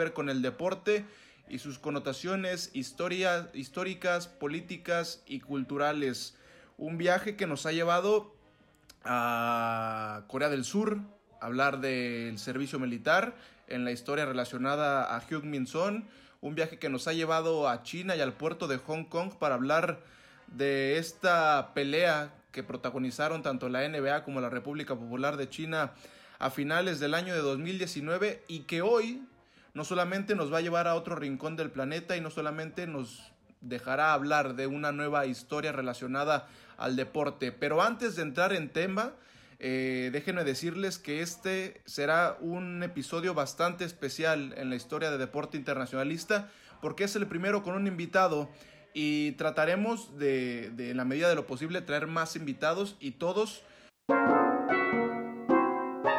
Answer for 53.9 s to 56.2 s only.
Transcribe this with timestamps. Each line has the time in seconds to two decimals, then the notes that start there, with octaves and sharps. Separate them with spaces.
54.09 C#4 A#4 C5 C#5 F5
54.26 B3 D4 F4 G#4 A4
54.69 F#4 E5 F#5
54.93 A#3
55.49 C4 E4 F#4 C5
56.04 G#4 C#5 D#5 A5 A#5